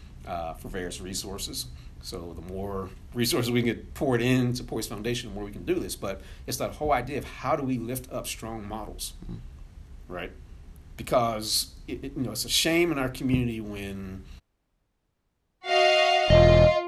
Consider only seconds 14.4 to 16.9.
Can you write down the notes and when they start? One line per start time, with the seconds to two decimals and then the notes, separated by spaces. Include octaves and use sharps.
15.68 F#4 D#5 F5
16.30 E1 F4 D#5